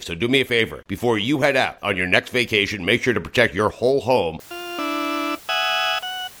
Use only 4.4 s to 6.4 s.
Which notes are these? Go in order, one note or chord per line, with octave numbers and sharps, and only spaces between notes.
F4
D4 E4
E5 F#5 G#5 D#6
F#5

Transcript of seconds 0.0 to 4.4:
So do me a favor. Before you head out on your next vacation, make sure to protect your whole home